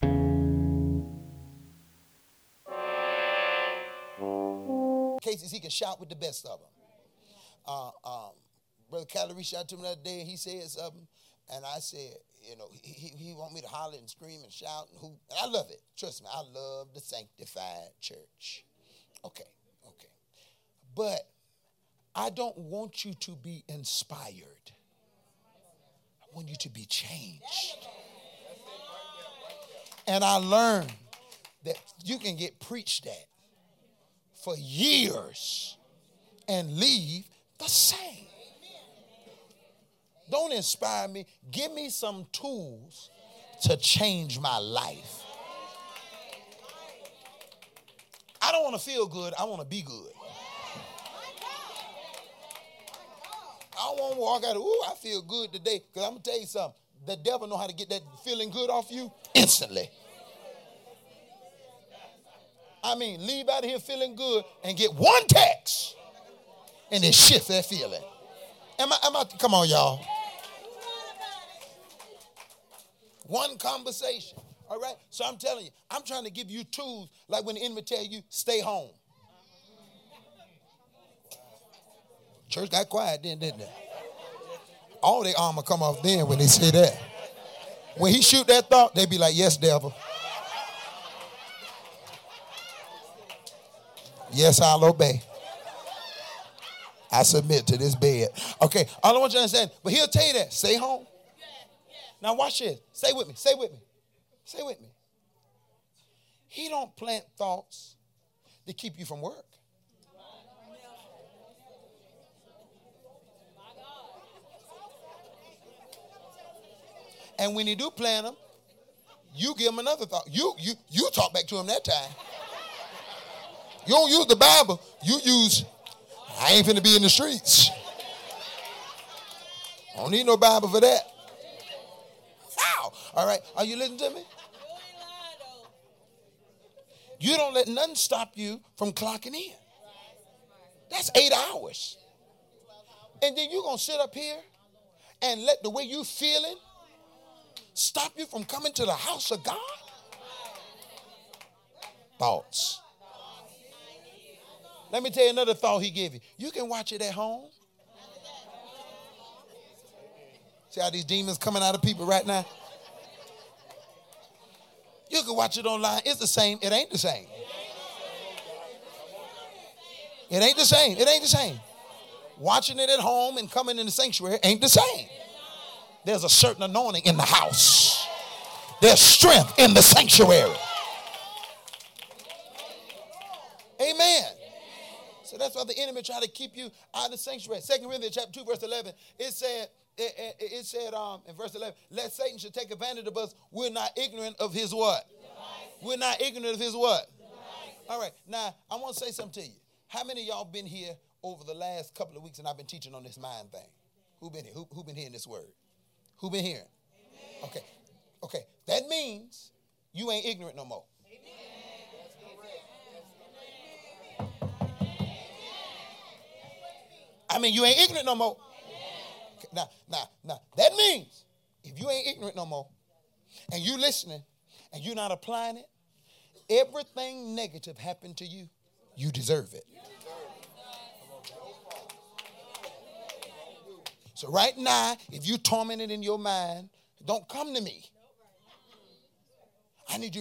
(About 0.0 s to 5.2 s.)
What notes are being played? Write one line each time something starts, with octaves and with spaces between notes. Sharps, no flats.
E2 C#3
F2 B2 F#3 C4 C#5 D5
G2
C4